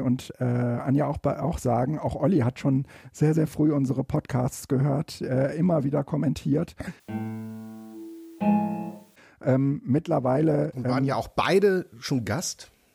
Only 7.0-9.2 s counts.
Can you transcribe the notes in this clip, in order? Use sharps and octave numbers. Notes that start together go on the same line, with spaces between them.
A2
A2 F3 G#3 G#5 A5